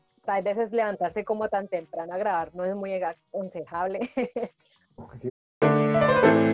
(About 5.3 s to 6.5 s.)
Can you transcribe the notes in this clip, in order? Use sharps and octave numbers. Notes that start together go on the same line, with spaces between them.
D3 A3 D4
E5
D5
C5
B4
A2 E3 A3 C4 A4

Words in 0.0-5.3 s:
hay veces levantarse como tan temprano a grabar no es muy aconsejable. Ok.